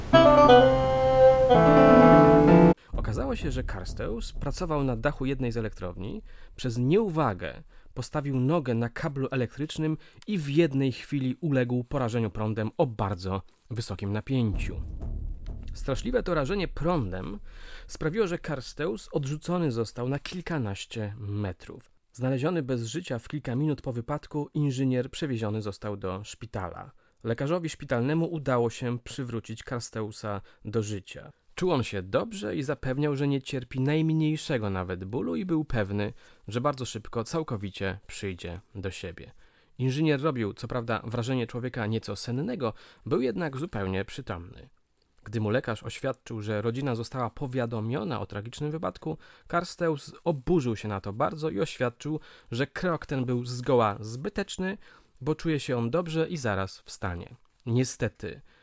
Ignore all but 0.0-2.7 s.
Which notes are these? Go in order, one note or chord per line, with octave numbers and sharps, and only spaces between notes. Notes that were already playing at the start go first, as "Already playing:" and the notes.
C3 E4
D4
D4
C3 B3
C4
B3
E3 A3
D4
C4
B3
E3
D3
D3
D3
E3 F3